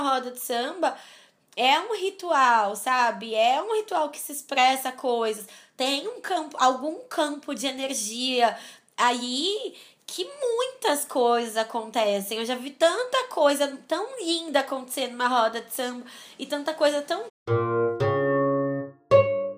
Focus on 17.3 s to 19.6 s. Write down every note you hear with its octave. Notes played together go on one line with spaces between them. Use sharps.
A#2
C#3
C#5